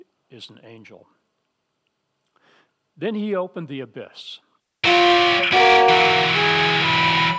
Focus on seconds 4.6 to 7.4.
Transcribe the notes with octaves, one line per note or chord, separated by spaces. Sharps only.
F#3 F4 G4
A#3 C#4 F#4 D5
E3 F#3
G#4
B5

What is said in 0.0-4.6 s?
is an angel. Then he opened the abyss.